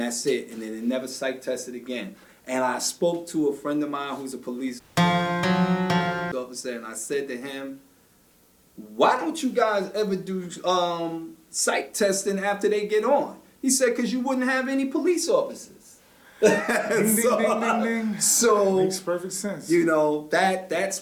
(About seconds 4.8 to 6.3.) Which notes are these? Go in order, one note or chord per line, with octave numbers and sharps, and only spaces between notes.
F3
F#3
F3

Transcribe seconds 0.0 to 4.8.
that's it and then they never psych tested again. And I spoke to a friend of mine who's a police